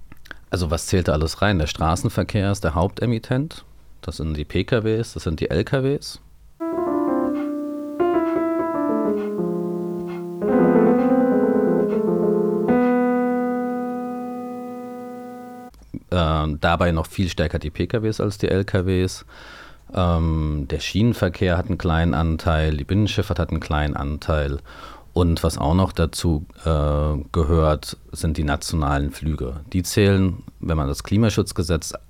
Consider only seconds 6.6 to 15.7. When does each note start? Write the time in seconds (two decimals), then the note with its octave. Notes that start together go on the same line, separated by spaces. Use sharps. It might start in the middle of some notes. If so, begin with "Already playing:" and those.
Already playing: E4
6.73 E4
6.77 F4
6.87 D4
6.92 E4
7.08 C4
7.22 D4
8.00 F4
8.14 E4
8.36 E4
8.59 E4
8.74 D4
8.89 A3
9.05 G#3
9.38 F3
10.42 G#3
10.48 C4
10.52 B3
10.59 F3
10.64 G#3
10.75 A3
10.87 B3
10.98 C4
11.10 C4
11.20 B3
11.31 G#3
11.43 A3
11.55 G#3
11.67 F3
11.78 G#3
11.92 A3
12.07 F3
12.22 G#3
12.68 B3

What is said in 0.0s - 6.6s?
Also was zählt da alles rein? Der Straßenverkehr ist der Hauptemittent. Das sind die PKWs, das sind die LKWs.